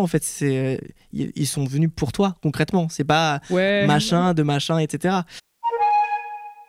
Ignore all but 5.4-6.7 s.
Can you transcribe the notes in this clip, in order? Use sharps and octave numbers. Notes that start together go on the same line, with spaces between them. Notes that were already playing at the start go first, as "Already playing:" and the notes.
A#5
A#4
G#5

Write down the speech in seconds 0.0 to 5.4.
En fait, c'est ils sont venus pour toi concrètement. C'est pas Ouais. machin de machin, etc.